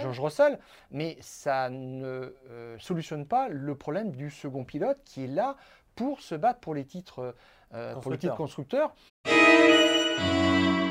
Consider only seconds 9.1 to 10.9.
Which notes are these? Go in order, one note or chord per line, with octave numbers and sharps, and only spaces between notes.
D#4 E4 G#4 A#4 D#5 E5
F#6
F#2 E4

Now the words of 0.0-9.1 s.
George Russell, mais ça ne euh, solutionne pas le problème du second pilote qui est là pour se battre pour les titres, euh, pour les titres Constructeurs.